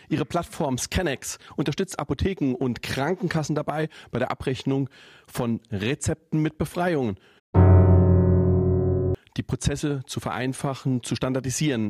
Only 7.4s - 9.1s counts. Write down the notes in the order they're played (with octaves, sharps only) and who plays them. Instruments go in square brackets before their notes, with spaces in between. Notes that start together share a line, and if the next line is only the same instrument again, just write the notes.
[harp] F1 F#2